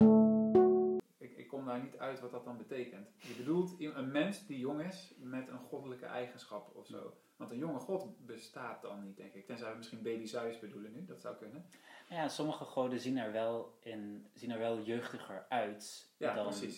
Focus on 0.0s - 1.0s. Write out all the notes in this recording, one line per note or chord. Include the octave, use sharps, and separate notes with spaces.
A3
F#4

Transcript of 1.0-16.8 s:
ik, ik kom daar niet uit wat dat dan betekent. Je bedoelt een mens die jong is met een goddelijke eigenschap of zo. Want een jonge god bestaat dan niet, denk ik. Tenzij we misschien baby Zeus bedoelen nu, dat zou kunnen. Ja, sommige goden zien er wel, in, zien er wel jeugdiger uit Ja, dan, precies,